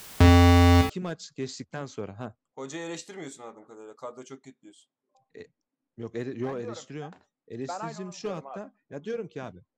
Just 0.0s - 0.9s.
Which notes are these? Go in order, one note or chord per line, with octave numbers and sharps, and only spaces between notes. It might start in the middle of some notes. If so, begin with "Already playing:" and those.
F2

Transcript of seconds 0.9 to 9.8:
iki maç geçtikten sonra ha Hocayı eleştirmiyorsun anladığım kadarıyla. Kadro çok kötü diyorsun. Yok ele, yo eleştiriyorum. aynı Eleştiricim şu hatta ya diyorum ki abi